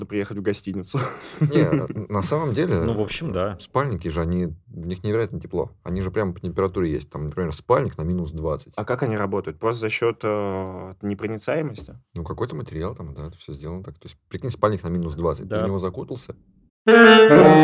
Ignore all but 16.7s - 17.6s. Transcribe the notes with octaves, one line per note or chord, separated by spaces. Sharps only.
A3
A#3
A3
D3
F#3
D#3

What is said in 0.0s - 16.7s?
приехать в гостиницу. Не, на самом деле... Ну, в общем, да. Спальники же, они, в них невероятно тепло. Они же прямо по температуре есть. Там, например, спальник на минус 20. А как они работают? Просто за счет э, непроницаемости? Ну, какой-то материал там, да, это все сделано так. То есть, прикинь, спальник на минус 20. Ты Да. в него закутался.